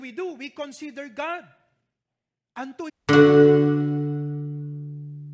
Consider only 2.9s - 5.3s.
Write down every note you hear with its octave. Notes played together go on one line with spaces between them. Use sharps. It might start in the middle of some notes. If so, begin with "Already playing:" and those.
D3 F#4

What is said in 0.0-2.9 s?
we do, we consider God unto